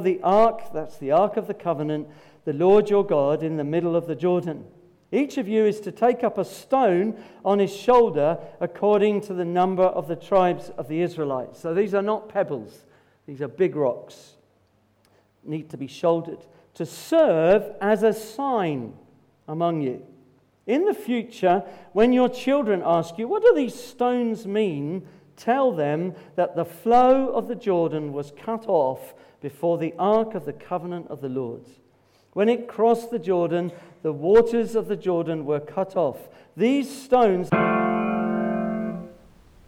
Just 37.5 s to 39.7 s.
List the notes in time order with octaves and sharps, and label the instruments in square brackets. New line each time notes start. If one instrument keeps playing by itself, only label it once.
[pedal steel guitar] F3 G3 A3 F4 F#4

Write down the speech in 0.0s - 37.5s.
the ark, that's the ark of the covenant, the Lord your God, in the middle of the Jordan. Each of you is to take up a stone on his shoulder according to the number of the tribes of the Israelites. So these are not pebbles, these are big rocks. Need to be shouldered to serve as a sign among you. In the future, when your children ask you, What do these stones mean? tell them that the flow of the Jordan was cut off before the ark of the covenant of the Lord. When it crossed the Jordan, the waters of the Jordan were cut off. These stones